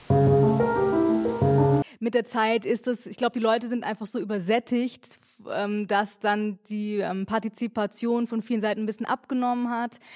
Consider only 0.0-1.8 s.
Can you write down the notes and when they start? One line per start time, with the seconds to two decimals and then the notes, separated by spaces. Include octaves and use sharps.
0.10 C#3
0.27 C#3
0.43 A3
0.60 A#4
0.76 G4
0.92 E4
1.09 A3
1.25 A#4
1.41 C#3
1.58 D4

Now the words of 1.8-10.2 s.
mit der Zeit ist es, ich glaube, die Leute sind einfach so übersättigt, ähm, dass dann die ähm, Partizipation von vielen Seiten ein bisschen abgenommen hat.